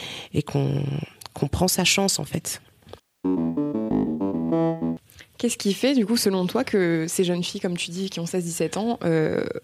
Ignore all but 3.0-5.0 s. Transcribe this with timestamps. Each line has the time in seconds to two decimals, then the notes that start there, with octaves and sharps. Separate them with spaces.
3.24 F#2
3.37 E2
3.57 D3
3.74 A2
3.90 G#1
4.05 D#2
4.20 G2
4.33 E2
4.52 E3
4.81 E2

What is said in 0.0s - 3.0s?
et qu'on qu'on prend sa chance en fait.